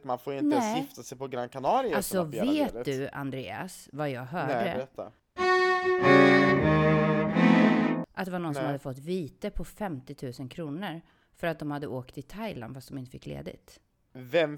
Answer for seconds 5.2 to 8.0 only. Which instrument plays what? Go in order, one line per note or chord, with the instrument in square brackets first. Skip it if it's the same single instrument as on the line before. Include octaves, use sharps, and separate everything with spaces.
[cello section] F#4
C#3 G3 F#4 G4 D5
D#2 D#3 G#3
E3 F3 A3 B3 C4 D#4